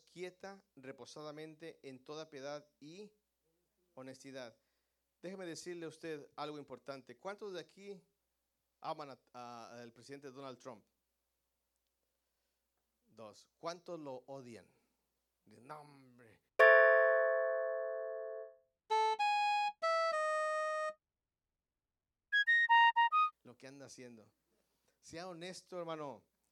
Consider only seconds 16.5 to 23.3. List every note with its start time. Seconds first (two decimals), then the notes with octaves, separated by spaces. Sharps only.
16.59 A4 C5 E5 C#6 G#6 A6
18.91 A4
19.19 G#5
19.83 E5
20.12 D#5
22.33 G#6
22.47 A#6
22.69 A#5
22.96 A#5
23.12 D#6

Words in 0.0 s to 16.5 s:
quieta, reposadamente, en toda piedad y honestidad. Déjeme decirle a usted algo importante. ¿Cuántos de aquí aman al presidente Donald Trump? Dos. ¿Cuántos lo odian? No, hombre,